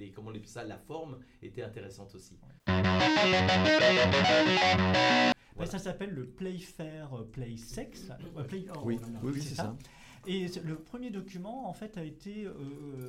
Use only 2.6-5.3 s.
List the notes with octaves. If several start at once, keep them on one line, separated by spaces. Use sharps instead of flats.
F#2
F#2
D#4 C#5 F#5
F#3 D#5 G#5
F#2 C#5 F#5
F#2 C#5 F#5
D#4
F#3 B4 D#5
F#2 B4 D#5
F#2 G#4 C#5
F#5
D#4 B4 D#5
F#3
G#5
F#2 C#5 F#5
F#2
D#4 C#5 F#5
B3